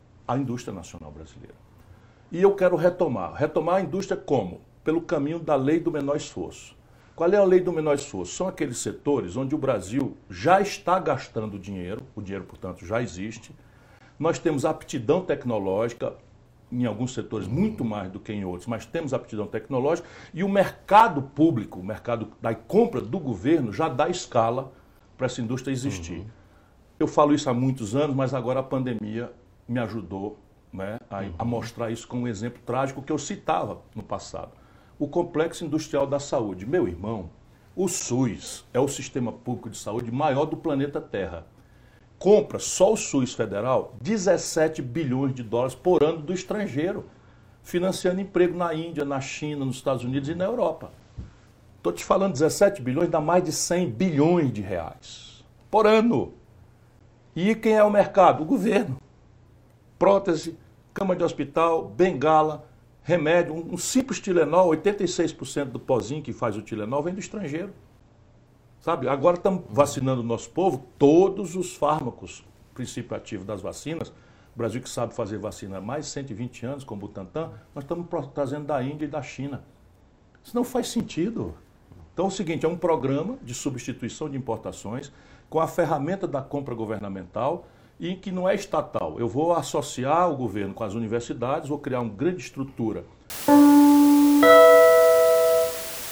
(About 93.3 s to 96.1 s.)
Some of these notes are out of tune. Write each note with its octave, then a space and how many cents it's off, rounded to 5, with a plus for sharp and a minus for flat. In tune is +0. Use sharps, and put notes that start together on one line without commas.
D4 -25 C5 +0
B4 +0 E5 -15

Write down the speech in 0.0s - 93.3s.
a indústria nacional brasileira. E eu quero retomar. Retomar a indústria como? Pelo caminho da lei do menor esforço. Qual é a lei do menor esforço? São aqueles setores onde o Brasil já está gastando dinheiro, o dinheiro, portanto, já existe. Nós temos aptidão tecnológica, em alguns setores muito mais do que em outros, mas temos aptidão tecnológica e o mercado público, o mercado da compra do governo já dá escala para essa indústria existir. Uhum. Eu falo isso há muitos anos, mas agora a pandemia me ajudou né, a, uhum. a mostrar isso com um exemplo trágico que eu citava no passado. O Complexo Industrial da Saúde. Meu irmão, o SUS é o sistema público de saúde maior do planeta Terra. Compra só o SUS federal 17 bilhões de dólares por ano do estrangeiro. financiando emprego na Índia, na China, nos Estados Unidos e na Europa. Estou te falando 17 bilhões, dá mais de 100 bilhões de reais por ano. E quem é o mercado? O governo. Prótese, cama de hospital, bengala, remédio, um, simples Tilenol, 86% do pozinho que faz o Tilenol vem do estrangeiro. Sabe? Agora estamos vacinando o nosso povo, todos os fármacos, princípio ativo das vacinas. O Brasil que sabe fazer vacina há mais de 120 anos, com o Butantan, nós estamos trazendo da Índia e da China. Isso não faz sentido. Então é o seguinte, é um programa de substituição de importações com a ferramenta da compra governamental e que não é estatal. Eu vou associar o governo com as universidades, vou criar uma grande estrutura